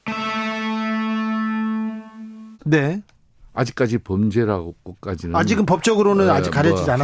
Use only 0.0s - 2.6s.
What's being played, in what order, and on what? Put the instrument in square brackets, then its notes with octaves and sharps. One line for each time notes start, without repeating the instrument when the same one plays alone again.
[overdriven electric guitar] A3 E5